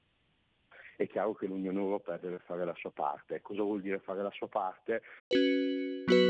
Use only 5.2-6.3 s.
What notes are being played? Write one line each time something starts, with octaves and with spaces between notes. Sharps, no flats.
C#4 F#4 B4
F#3 B3 F#4 B4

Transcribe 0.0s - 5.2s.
è chiaro che l'Unione Europea deve fare la sua parte. Cosa vuol dire fare la sua parte?